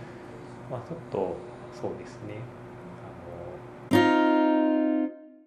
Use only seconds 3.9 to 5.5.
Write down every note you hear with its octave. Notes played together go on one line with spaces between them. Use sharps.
C4 D#4 F4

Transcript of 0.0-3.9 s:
まあ、ちょっとそうですね。あ